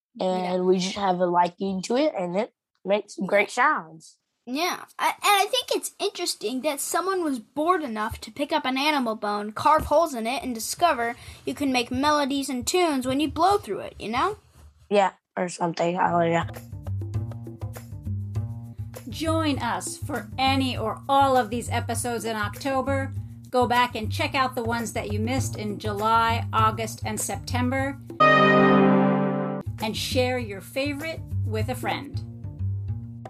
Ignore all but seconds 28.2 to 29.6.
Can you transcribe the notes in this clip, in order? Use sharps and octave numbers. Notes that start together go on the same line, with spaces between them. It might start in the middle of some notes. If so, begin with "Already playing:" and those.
Already playing: D3 G3 C4 D#5